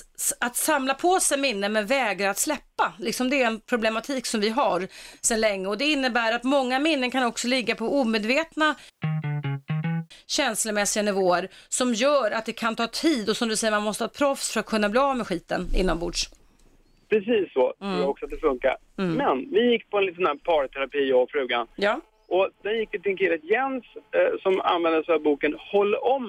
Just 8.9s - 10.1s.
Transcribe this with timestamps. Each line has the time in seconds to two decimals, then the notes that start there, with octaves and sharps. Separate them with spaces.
9.04 D#3
9.24 D3
9.44 C#3
9.70 D#3
9.84 E3